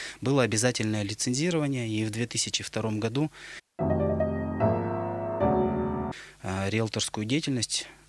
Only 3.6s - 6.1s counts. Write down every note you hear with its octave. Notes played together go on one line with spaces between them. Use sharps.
F1 F2 C3 D#3 F#3 E5
D#5
D5
D#5
D#5
G#1 G#2 F3 A#3 E5
E1 D2 C#3 F#3 D5